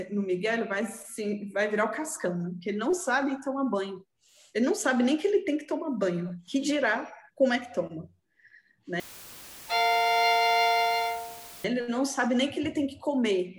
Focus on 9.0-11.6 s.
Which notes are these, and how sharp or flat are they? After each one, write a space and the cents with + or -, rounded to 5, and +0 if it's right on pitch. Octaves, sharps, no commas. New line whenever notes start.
A#4 -35 F5 +0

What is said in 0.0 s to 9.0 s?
no Miguel, ele vai, sim, vai virar o cascão, né? porque ele não sabe tomar banho. Ele não sabe nem que ele tem que tomar banho, que dirá como é que toma. Né?